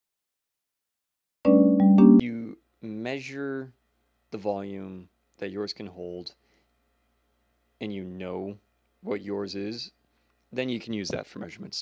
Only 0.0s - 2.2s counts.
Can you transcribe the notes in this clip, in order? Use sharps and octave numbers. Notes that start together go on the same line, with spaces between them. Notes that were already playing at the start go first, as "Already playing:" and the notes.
G3 A3 C#4 D4 B4 D5
G3
A#3 C#4 D4 G4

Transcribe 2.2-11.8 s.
you measure the volume that yours can hold and you know what yours is, then you can use that for measurements